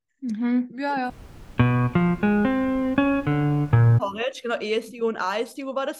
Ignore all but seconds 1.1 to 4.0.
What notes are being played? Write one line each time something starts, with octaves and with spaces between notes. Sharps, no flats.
B2
F3
G#3
C4
C#4
D3
A#2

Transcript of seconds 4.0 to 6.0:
College, genau, ESDU und ASDU war das.